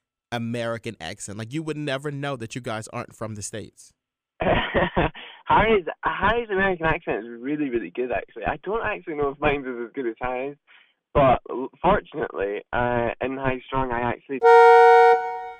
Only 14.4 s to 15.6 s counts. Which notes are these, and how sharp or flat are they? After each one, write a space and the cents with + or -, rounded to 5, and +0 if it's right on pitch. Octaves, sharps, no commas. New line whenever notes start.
A#4 +0 F#5 +5